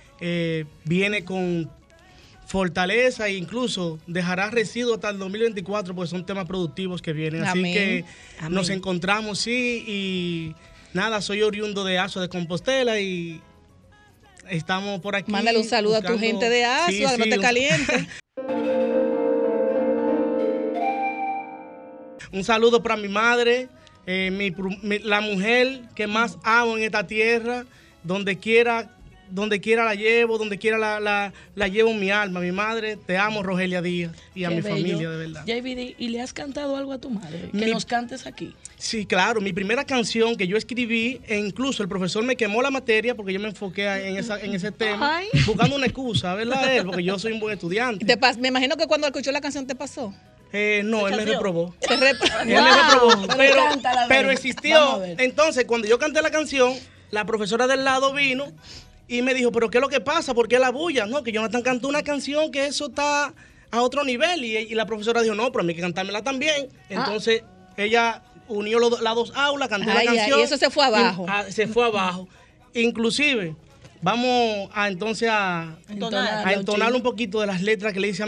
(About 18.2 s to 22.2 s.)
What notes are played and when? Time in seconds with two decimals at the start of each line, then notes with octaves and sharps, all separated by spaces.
18.37 C4
18.48 A#3 D4 C5
18.56 A#4
18.63 C5
18.70 A#3 D4
18.80 C5
18.91 C4 D#4
19.12 A#3 D4
19.43 A3 C4
19.69 C4
19.75 A#3 D4
19.98 D4
20.07 C4 D#4
20.39 A4
20.75 F5
20.80 G5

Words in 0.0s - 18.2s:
eh, viene con fortaleza e incluso dejará residuos hasta el 2024 porque son temas productivos que vienen. Así que nos encontramos, sí, y nada, soy oriundo de Aso de Compostela y estamos por aquí. Mándale un saludo a tu gente de Aso, sí, no te caliente.